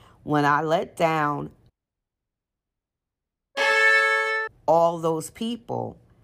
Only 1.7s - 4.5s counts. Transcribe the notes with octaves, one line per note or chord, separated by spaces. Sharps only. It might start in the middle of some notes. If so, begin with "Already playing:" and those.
A4 C#5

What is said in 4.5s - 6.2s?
all those people,